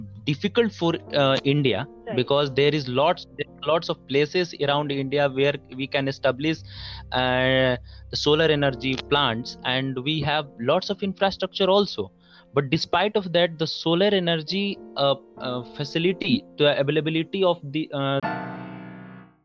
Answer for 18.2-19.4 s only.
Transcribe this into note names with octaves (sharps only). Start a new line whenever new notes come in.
B1 C3 D#3 F5 F#5 A5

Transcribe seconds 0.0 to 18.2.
difficult for india right. because there is lots lots of places around india where we can establish the solar energy plants and we have lots of infrastructure also but despite of that the solar energy uh, uh, facility the availability of the uh,